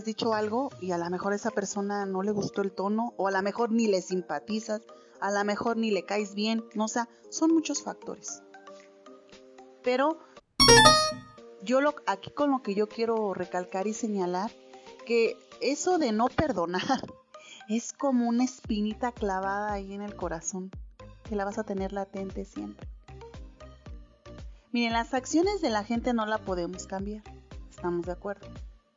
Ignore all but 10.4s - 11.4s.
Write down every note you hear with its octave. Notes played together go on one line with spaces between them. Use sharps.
C#6
A#4
A5
D#5